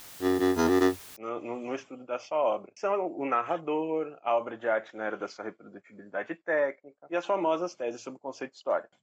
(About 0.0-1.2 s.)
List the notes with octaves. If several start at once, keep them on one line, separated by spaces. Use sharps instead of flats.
F#2
F#2
E2
F#2
F#2